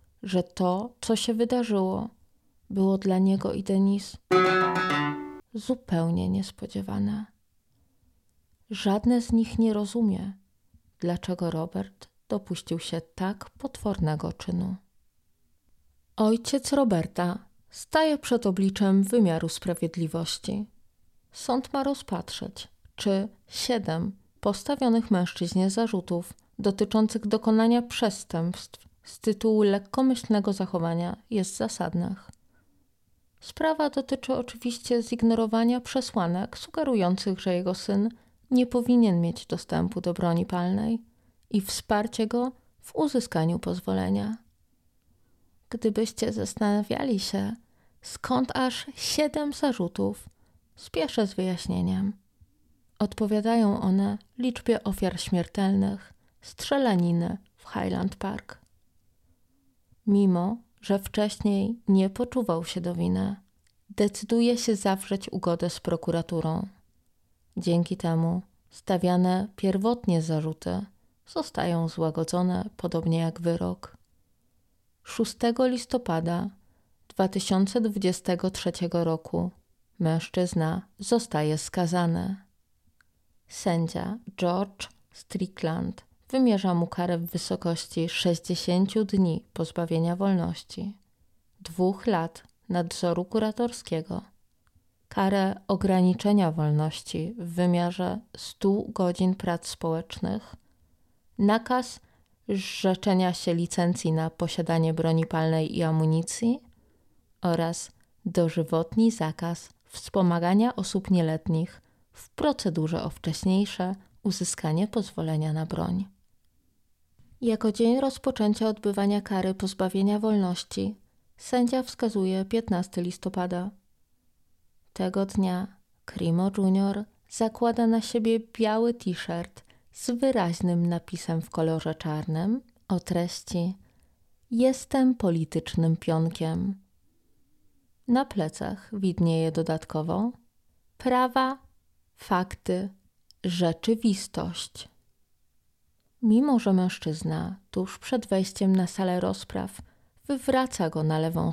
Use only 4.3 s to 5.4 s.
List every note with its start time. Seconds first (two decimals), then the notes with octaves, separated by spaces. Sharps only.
4.31 F#3 F#4
4.46 F#3
4.61 F2
4.75 F#3
4.90 D3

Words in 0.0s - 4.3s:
że to, co się wydarzyło, było dla niego i Denis